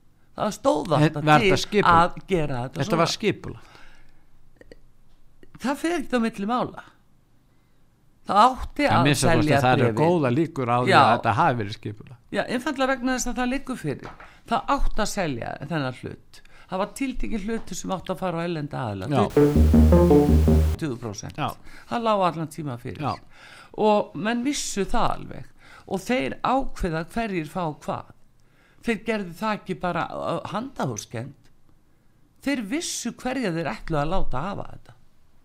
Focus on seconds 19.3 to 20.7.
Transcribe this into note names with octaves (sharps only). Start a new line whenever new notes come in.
D3
D#2
D#2
F3
D3
D#2
D#2